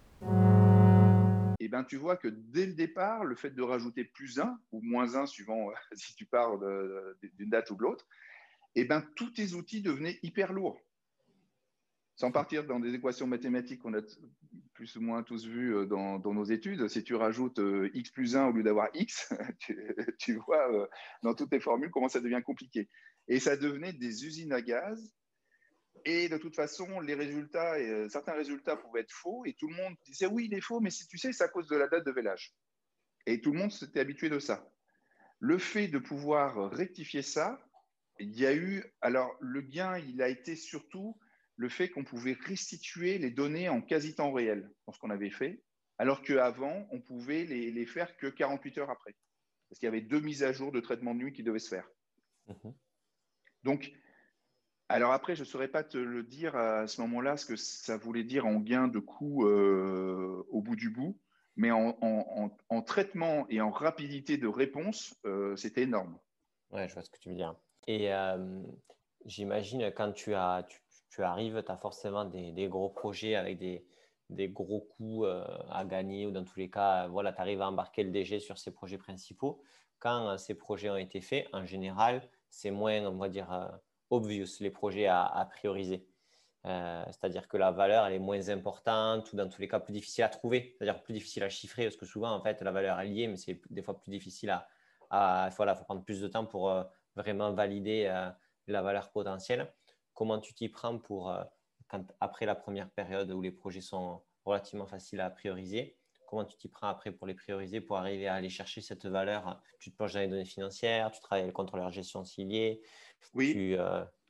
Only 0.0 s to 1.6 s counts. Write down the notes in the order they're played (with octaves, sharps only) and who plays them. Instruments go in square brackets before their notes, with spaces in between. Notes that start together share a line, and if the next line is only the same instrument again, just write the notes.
[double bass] G#2 F#3